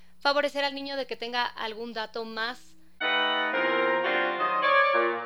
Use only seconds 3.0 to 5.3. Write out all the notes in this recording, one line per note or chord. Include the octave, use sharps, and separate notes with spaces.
A3 D#4 G4 B4 F#5
E2 C4 F4 A#4
G3 C4 D4 F4 F#4
D#3 F#3 C5 D#5
C#5 D5
A#2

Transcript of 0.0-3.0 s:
favorecer al niño de que tenga algún dato más